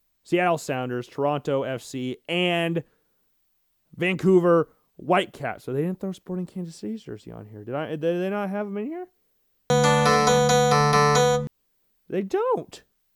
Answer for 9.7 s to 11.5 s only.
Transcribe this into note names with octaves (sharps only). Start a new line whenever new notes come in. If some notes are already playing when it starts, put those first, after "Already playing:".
Already playing: D2 B3
D4
D3
B3
B3
D3
D3
B3